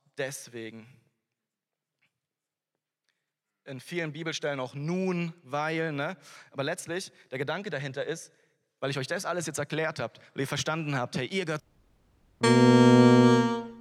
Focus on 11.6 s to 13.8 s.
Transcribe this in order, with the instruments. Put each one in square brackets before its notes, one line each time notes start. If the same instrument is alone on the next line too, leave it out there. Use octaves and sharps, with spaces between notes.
[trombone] B2 [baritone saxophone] A#3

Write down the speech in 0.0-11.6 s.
deswegen. In vielen Bibelstellen auch nun, weil, ne? aber letztlich der Gedanke dahinter ist, weil ich euch das alles jetzt erklärt habt, weil ihr verstanden habt, hey, ihr gehört